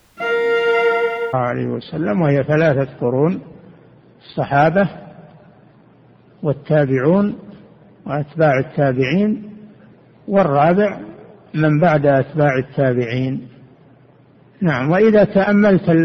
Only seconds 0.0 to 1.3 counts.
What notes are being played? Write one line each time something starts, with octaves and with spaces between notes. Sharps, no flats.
A#4 F5